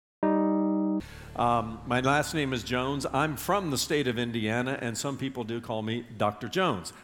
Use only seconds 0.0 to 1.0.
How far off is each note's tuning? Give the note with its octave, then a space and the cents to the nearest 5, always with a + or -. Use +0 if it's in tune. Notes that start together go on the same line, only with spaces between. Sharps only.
G3 +0 D#4 +5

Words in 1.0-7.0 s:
Um, my last name is Jones. I'm from the state of Indiana, and some people do call me Dr. Jones.